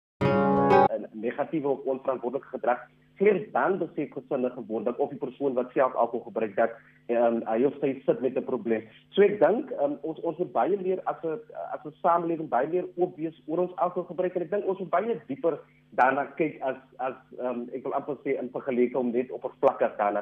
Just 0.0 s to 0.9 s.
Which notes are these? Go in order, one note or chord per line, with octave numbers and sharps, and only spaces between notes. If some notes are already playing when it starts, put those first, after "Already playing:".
C#3 G3 C#4 F4
B4 C#5
B3 C#4 G4 G5